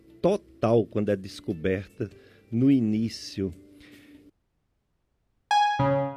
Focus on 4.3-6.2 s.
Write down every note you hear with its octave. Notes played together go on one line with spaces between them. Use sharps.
G#5
C#3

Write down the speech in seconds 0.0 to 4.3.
total quando é descoberta no início.